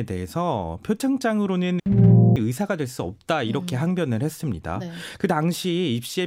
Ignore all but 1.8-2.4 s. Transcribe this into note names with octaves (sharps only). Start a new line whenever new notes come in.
G3
A#2
F3
A#2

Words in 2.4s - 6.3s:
의사가 될수 없다 이렇게 음. 항변을 했습니다. 네. 그 당시 입시에